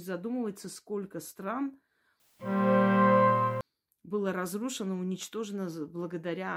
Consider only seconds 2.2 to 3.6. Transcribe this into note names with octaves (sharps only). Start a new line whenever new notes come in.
A#2 G3 C5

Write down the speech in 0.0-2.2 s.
задумывается, сколько стран